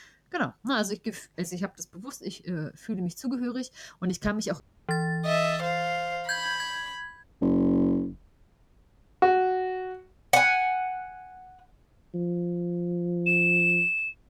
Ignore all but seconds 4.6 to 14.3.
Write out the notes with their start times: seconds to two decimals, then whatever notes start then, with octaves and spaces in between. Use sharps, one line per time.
4.89 E3 A6
5.26 D#5 E5
5.62 C5 F5
6.29 B5 G6 G#6
6.60 G#6
7.41 F#1
9.22 F#4
10.33 F#5 G#5
12.14 F3
13.26 E7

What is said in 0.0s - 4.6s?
Genau. Also ich, also ich habe das bewusst, ich äh, fühle mich zugehörig und ich kann mich auch